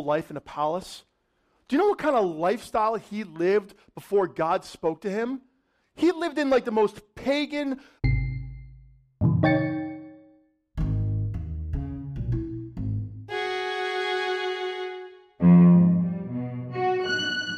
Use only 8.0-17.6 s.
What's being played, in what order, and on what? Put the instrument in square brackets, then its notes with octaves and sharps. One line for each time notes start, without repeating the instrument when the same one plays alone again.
[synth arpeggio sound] G#1 C3 C7
G2 A#2 C#3 E3
D#4 C#5 G5 A6 C#7
[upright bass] G#1 D#3
D#2
C#3
B1 A#2
E4
G#1
[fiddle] F#4 G#4
[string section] F2
G#2
G3
B2
F#4
F#6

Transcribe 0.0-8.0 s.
life in a palace, do you know what kind of lifestyle he lived before God spoke to him? He lived in like the most pagan,